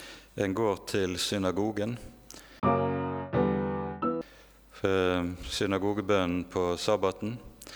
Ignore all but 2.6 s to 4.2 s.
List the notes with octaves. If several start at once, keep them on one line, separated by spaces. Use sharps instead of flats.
F#2 C#3 F#3 A#3 D6
E2 D3 G3 B3
E3 B3 E6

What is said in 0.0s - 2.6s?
en går til synagogen